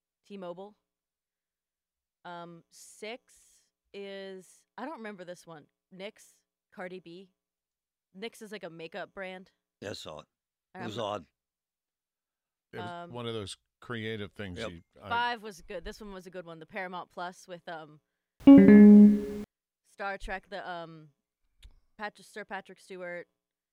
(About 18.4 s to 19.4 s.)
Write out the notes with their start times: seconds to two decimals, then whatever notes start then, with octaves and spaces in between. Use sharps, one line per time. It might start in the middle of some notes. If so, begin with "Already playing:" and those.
18.47 C#4
18.58 G3
18.68 G#3